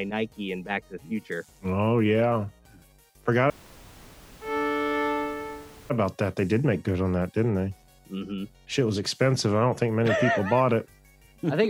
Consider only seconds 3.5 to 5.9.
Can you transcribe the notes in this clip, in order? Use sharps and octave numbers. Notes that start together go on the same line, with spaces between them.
D4 A4